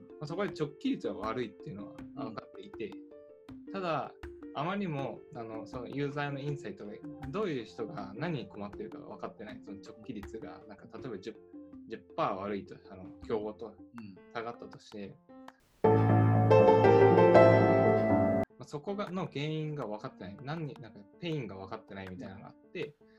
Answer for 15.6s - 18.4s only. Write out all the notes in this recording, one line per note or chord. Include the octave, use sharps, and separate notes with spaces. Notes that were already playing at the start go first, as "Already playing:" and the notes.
A1 A4
A1
A1
A4 C5
A1
A4
A1 G4 A#4
G4 A#4
F3
A4 C5
A1 C5 E5
A1
A3
G2